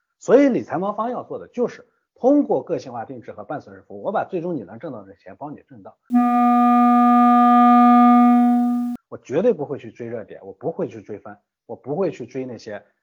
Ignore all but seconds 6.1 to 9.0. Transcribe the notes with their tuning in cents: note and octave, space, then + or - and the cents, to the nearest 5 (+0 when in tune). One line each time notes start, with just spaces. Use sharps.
B3 -35